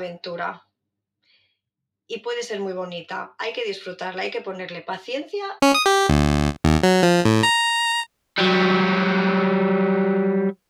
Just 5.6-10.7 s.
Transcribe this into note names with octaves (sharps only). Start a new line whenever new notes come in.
C#4
D#6
G4
D2
D#2
F#3
F3
A2
A#5
F#3 G3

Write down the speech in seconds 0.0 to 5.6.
aventura y puede ser muy bonita. Hay que disfrutarla, hay que ponerle paciencia